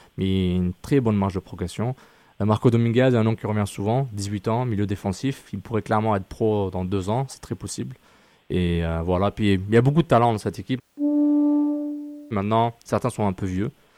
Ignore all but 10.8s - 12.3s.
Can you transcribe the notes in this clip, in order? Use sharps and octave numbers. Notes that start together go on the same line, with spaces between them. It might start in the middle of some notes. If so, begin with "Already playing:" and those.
D4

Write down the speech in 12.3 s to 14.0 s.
Maintenant, certains sont un peu vieux,